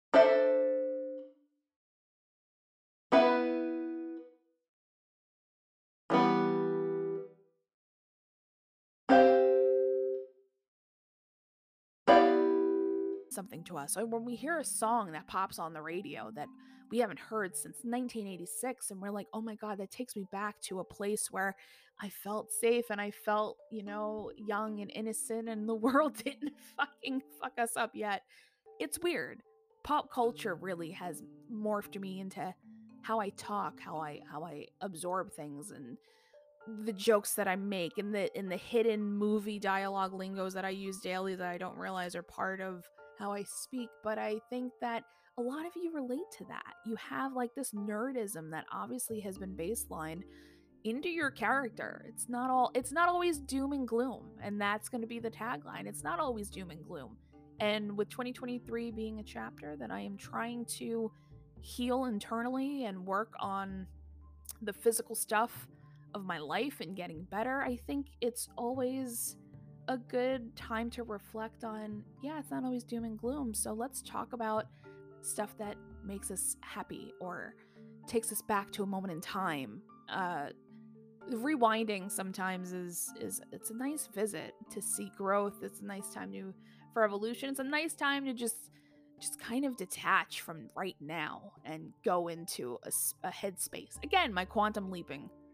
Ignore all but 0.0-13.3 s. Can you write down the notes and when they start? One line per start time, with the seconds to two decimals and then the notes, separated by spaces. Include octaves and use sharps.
0.14 D4 A4 C5 E5
3.12 B3 E4 B4 E5
6.10 E3 G3 B3
9.09 C4 G4 C5 F5
12.07 B3 E4 G4 D5 F5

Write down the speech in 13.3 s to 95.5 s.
something to us. When we hear a song that pops on the radio that we haven't heard since 1986, and we're like, oh my God, that takes me back to a place where I felt safe and I felt, you know, young and innocent, and the world didn't fucking fuck us up yet. It's weird. Pop culture mm. really has morphed me into how I talk, how I how I absorb things and the jokes that I make and the in the hidden movie dialogue lingos that I use daily that I don't realize are part of how I speak, but I think that a lot of you relate to that. You have like this nerdism that obviously has been baseline into your character. It's not all it's not always doom and gloom, and that's going to be the tagline. It's not always doom and gloom. And with 2023 being a chapter that I am trying to heal internally and work on the physical stuff of my life and getting better, I think it's always a good time to reflect on yeah, it's not always doom and gloom. So let's talk about stuff that makes us happy or takes us back to a moment in time. Uh, rewinding sometimes is is it's a nice visit to see growth. It's a nice time to for evolution. It's a nice time to just just kind of detach from right now and go into a, a headspace. Again, my quantum leaping